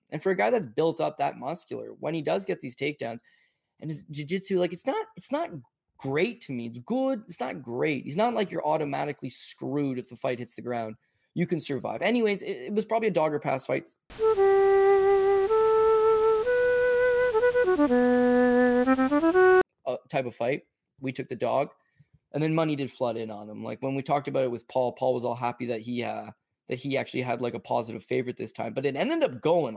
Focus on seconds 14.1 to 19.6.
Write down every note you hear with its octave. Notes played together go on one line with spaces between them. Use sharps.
A4
G4
A4
B4
A4
B4
B4
F#4
D4
B3
C4
C4
D4
E4
F#4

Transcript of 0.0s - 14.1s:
And for a guy that's built up that muscular, when he does get these takedowns and his jiu-jitsu, like it's not, it's not great to me. It's good. It's not great. He's not like you're automatically screwed if the fight hits the ground. You can survive. Anyways, it, it was probably a dog or pass fight